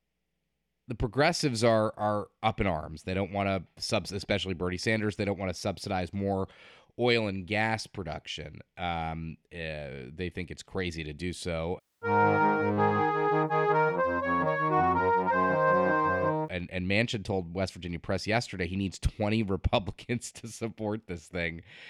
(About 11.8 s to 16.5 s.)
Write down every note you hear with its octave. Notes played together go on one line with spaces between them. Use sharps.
G#2 A#4
D#3
G#2
G#2
D#3 G#4
D#3
D#3
D#3
D#3 G#4
D#3
A#4
F2
F2 C5
F2 C#5
D#3
C#5
D#3
F#4
F2
F#2 A#4
F#2
A#4
F#2 C5
D#3
F#2
D#3
F#2
D#3